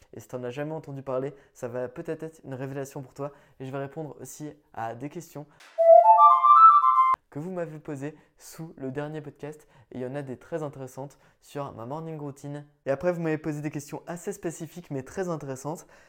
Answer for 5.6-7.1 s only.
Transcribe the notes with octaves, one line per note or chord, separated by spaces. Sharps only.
E5
F5
A5
D6
C6
D6
E6
D6
C6
C6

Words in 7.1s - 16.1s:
que vous m'avez posées sous le dernier podcast. Et il y en a des très intéressantes sur ma morning routine. Et après, vous m'avez posé des questions assez spécifiques mais très intéressantes.